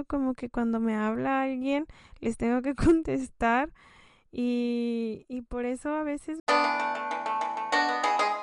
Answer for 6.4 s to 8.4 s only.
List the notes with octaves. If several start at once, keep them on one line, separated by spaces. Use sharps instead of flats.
A3 B3 D4
E3
A3
A3
E3
A3
E3
A3
B2 D4 F#4
B3
B2 E4 G#4
G#3 G#4